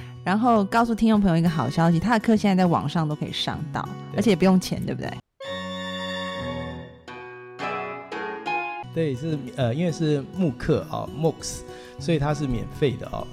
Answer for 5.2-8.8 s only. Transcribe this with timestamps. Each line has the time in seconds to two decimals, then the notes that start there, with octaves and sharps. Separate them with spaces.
5.41 F#2 C#5 A#5 A6
6.34 E2 B2
7.08 B2
7.59 F#2 B2 G#4 D5 E5
8.12 F#2 A2 G#4 A#4
8.46 F4 G#5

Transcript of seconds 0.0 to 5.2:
然后告诉听众朋友一个好消息，他的课现在在网上都可以上到，而且也不用钱，对不对？